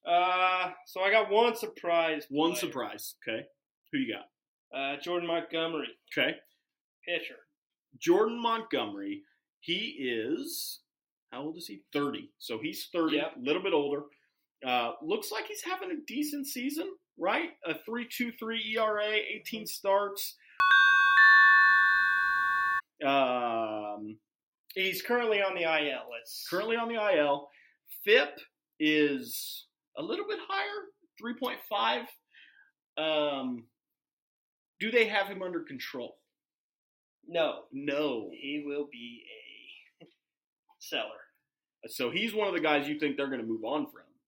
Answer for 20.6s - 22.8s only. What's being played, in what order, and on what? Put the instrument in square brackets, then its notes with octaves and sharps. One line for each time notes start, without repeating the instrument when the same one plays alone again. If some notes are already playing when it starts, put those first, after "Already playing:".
Already playing: [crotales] C#6 F#6
G6
A6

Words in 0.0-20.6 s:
Uh, so I got one surprise. One player. surprise. Okay. Who you got? Uh, Jordan Montgomery, Okay. pitcher. Jordan Montgomery. He is how old is he? Thirty. So he's thirty, Yep. a little bit older. Uh, looks like he's having a decent season, right? A three two three ERA, eighteen starts.